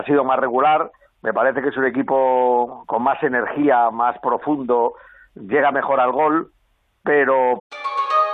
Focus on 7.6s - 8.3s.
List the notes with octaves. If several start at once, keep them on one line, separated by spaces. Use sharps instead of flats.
G#4 D5 D6
C#5 C#6
G#4 C#5 C#6
D#5 D#6